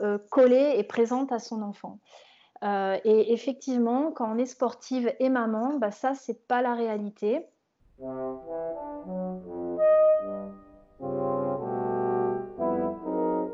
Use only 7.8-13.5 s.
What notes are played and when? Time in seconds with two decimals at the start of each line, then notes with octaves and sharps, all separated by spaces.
8.01 C3
8.44 E3
8.73 D4
9.05 F#3
9.43 F2
9.78 D#5
10.22 G2
11.01 G2 C#3 C4 C#4 F4 G4
11.59 B2 G3 A3 F#4 G4 A4
12.58 F2 G3 B3 E4
13.05 F#3 C4 D#4 G#4 A#4